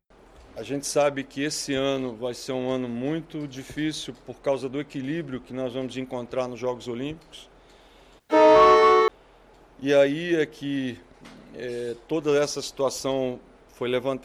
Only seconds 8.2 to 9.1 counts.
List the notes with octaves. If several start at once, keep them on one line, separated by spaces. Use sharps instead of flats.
D#4 A4
F#4
F#4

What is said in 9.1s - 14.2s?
E aí é que é, toda essa situação foi, levant...